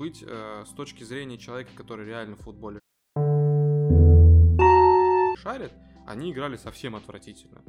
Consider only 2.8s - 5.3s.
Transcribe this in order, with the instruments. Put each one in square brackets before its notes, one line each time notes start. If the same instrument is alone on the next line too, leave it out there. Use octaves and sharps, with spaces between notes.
[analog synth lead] D3
[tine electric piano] E2
[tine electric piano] F#4 A#5 [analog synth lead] A5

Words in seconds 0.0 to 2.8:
быть, э, с точки зрения человека, который реально в футболе